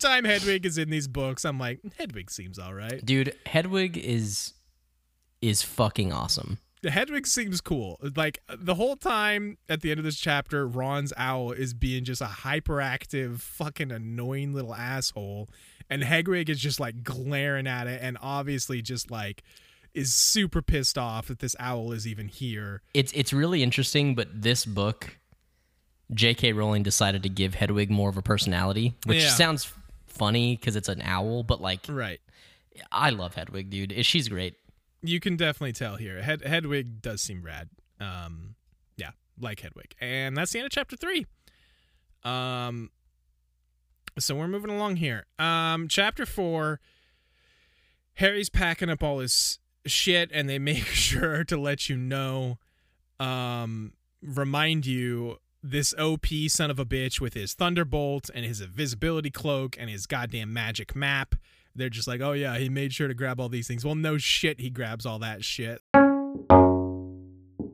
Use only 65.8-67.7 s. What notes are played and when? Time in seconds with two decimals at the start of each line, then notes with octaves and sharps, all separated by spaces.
65.94 C#4
66.50 F#2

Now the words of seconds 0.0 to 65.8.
time Hedwig is in these books, I'm like, Hedwig seems all right. Dude, Hedwig is is fucking awesome. The Hedwig seems cool. Like uh, the whole time at the end of this chapter, Ron's owl is being just a hyperactive, fucking annoying little asshole, and Hedwig is just like glaring at it, and obviously just like is super pissed off that this owl is even here. It's it's really interesting, but this book, J.K. Rowling decided to give Hedwig more of a personality, which Yeah. sounds funny because it's an owl, but like Right. I love Hedwig, dude. She's great. You can definitely tell here. Hed- Hedwig does seem rad. Um, yeah, like Hedwig, and that's the end of chapter three. Um, so we're moving along here. Um, chapter four. Harry's packing up all his shit, and they make sure to let you know, um, remind you this OP son of a bitch with his thunderbolt and his invisibility cloak and his goddamn magic map. They're just like, oh yeah, he made sure to grab all these things. Well, no shit, he grabs all that shit.